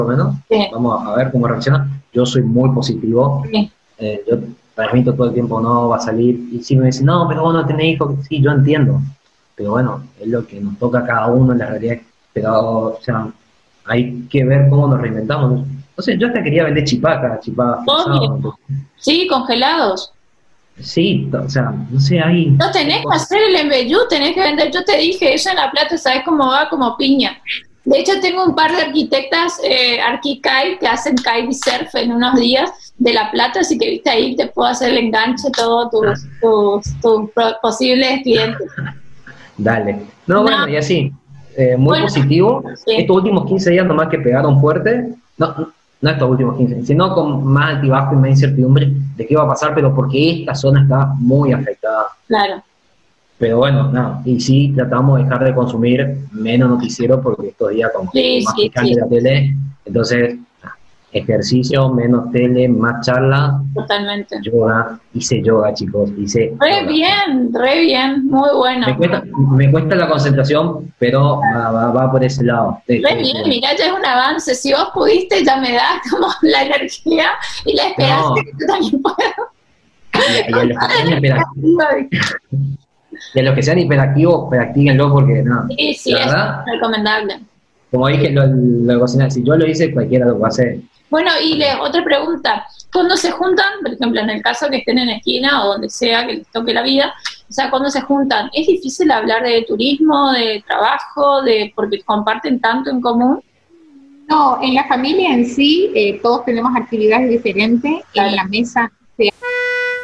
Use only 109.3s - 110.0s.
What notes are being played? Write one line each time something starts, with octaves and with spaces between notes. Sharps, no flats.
B4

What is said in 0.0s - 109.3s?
lo menos, vamos a ver cómo reacciona. Yo soy muy positivo. Sí eh, yo transmito todo el tiempo, no, va a salir, y si me dicen, no, pero vos no tenés hijos, sí, yo entiendo, pero bueno, es lo que nos toca a cada uno en la realidad, pero, o sea, hay que ver cómo nos reinventamos. Sea, yo hasta quería vender chipacas, chipacas. Sí, congelados. Sí, o sea, no sé, ahí... No tenés que hacer el embellú, tenés que vender, yo te dije, eso en La Plata, ¿sabes cómo va? Como piña. De hecho, tengo un par de arquitectas, eh, que hacen surf en unos días, de La Plata, así que viste ahí te puedo hacer el enganche todos tus, tus, posibles clientes. Dale. No, bueno, y así, eh, muy positivo. Estos últimos 15 días nomás que pegaron fuerte, no, no estos últimos 15, sino con más altibajo y más incertidumbre de qué va a pasar, pero porque esta zona está muy afectada. Claro. Pero bueno, no, y sí tratamos de dejar de consumir menos noticiero porque estos días como sí, más sí, sí. la tele, entonces ejercicio, menos tele, más charla. Totalmente. Yoga, hice yoga, chicos, hice. Re bien, re bien, muy bueno. Me cuesta, la concentración, pero va, por ese lado. Re bien, mirá, ya es un avance. Si vos pudiste, ya me da como la energía y la esperanza que yo también puedo. Y, a, los que sean y a los que sean hiperactivos, practíquenlo porque no. Sí, sí, es recomendable. Como dije, lo, lo, si yo lo hice, cualquiera lo va a hacer. Bueno, y le, otra pregunta, cuando se juntan, por ejemplo, en el caso que estén en esquina o donde sea que les toque la vida, o sea, cuando se juntan, ¿es difícil hablar de turismo, de trabajo, de porque comparten tanto en común? No, en la familia en sí, eh, todos tenemos actividades diferentes, en la mesa se